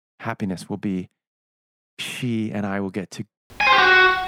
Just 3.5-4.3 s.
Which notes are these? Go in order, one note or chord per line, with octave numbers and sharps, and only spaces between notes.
G#5
C5
G4
F#4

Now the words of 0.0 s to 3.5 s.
happiness will be she and I will get to